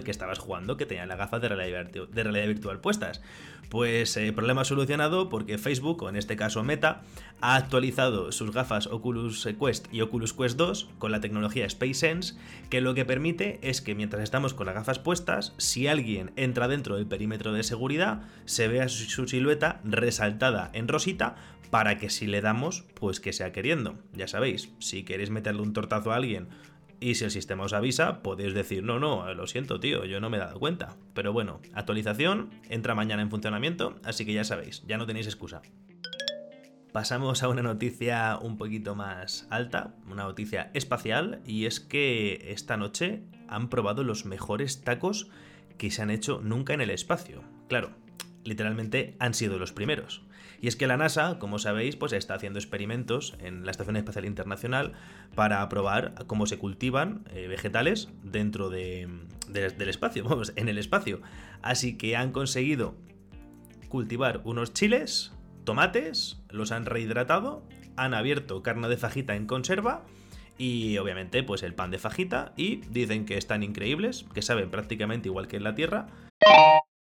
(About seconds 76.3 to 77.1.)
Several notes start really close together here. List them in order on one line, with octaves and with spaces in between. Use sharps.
D#5 C6 G5 A5 A#5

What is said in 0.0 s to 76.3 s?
que estabas jugando, que tenía las gafas de realidad, virtual puestas. Pues eh, problema solucionado porque Facebook, o en este caso Meta, ha actualizado sus gafas Oculus Quest y Oculus Quest 2 con la tecnología SpaceSense, que lo que permite es que mientras estamos con las gafas puestas, si alguien entra dentro del perímetro de seguridad, se vea su silueta resaltada en rosita para que si le damos, pues que sea queriendo. Ya sabéis, si queréis meterle un tortazo a alguien y si el sistema os avisa, podéis decir, no, no, lo siento, tío, yo no me he dado cuenta. Pero bueno, actualización, entra mañana en funcionamiento, así que ya sabéis, ya no tenéis excusa. Pasamos a una noticia un poquito más alta, una noticia espacial, y es que esta noche han probado los mejores tacos que se han hecho nunca en el espacio. Claro, literalmente han sido los primeros. Y es que la NASA, como sabéis, pues está haciendo experimentos en la Estación Espacial Internacional para probar cómo se cultivan eh, vegetales dentro del espacio, vamos, en el espacio. Así que han conseguido cultivar unos chiles, tomates, los han rehidratado, han abierto carne de fajita en conserva y obviamente pues el pan de fajita. Y dicen que están increíbles, que saben prácticamente igual que en la Tierra